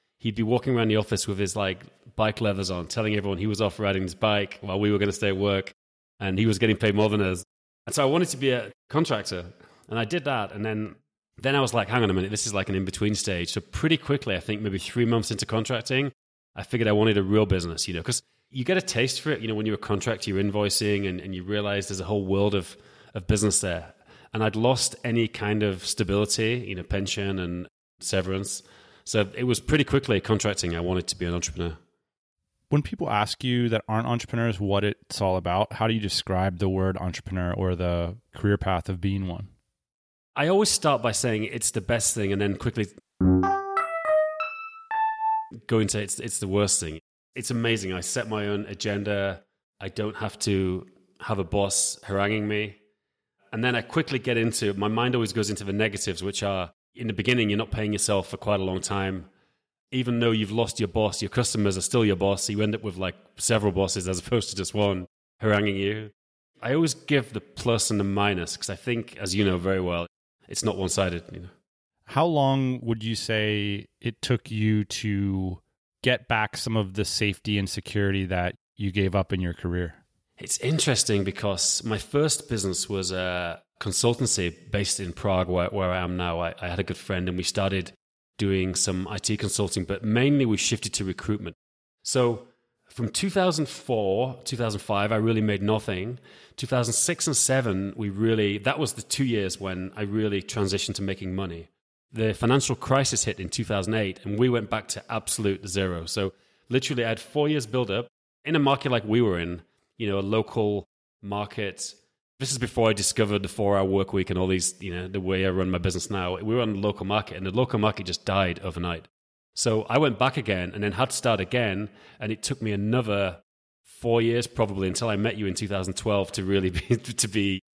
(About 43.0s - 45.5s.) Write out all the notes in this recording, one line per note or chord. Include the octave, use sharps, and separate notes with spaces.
F#2
G4
E5
D#5
E6
A5